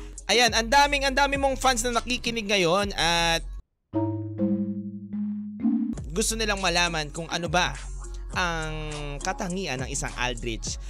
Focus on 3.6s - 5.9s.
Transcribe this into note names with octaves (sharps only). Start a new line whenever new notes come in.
G#2 D#4 E4 C#5 E5 A#5
G3 G#3 E4 C5
G#3
A3 A#3 C4 D4